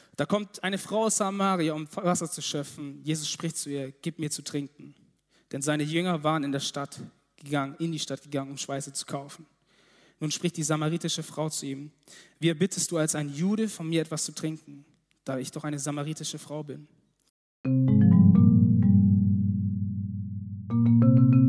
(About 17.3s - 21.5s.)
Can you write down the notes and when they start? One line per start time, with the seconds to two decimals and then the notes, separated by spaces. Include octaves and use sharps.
17.65 C3 C4
17.88 G#2 G#3
18.01 F3
18.12 G2 G3
18.35 A#2 A#3
18.83 G2 G3
20.70 A#2 A#3
20.86 A#2 A#3
21.02 C3 C4
21.17 C3 C4
21.33 C3 C4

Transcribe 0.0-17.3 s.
Da kommt eine Frau aus Samaria, um Wasser zu schöpfen. Jesus spricht zu ihr, gib mir zu trinken. Denn seine Jünger waren in der Stadt gegangen, in die Stadt gegangen, um Speise zu kaufen. Nun spricht die samaritische Frau zu ihm, wie erbittest du als ein Jude von mir etwas zu trinken, da ich doch eine samaritische Frau bin?